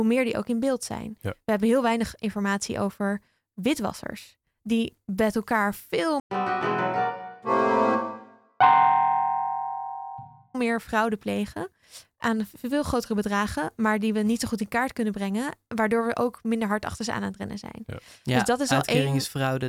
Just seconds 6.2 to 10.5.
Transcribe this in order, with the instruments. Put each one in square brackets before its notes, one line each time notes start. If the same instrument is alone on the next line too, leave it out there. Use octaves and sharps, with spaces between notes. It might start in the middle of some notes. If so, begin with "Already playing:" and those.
[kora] G3 B3 C4
F#4 G4 D#5
B2 E3 G#3 C4
F#3 B4
F#4 A#4 D5
[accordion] A2 C3 A3 A#3
[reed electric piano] F#5 G5 A#5 C6